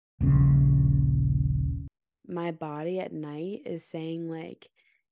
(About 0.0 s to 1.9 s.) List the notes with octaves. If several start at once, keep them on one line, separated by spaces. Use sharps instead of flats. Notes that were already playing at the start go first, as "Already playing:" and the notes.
D#1 A#1 C#3